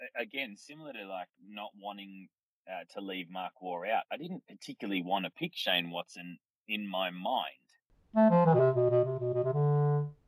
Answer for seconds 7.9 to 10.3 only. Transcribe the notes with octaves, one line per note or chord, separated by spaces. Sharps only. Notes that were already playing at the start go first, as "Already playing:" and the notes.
A3
F3
E3
B2
C3
B2
B2
C3
B2
B2
C3
D3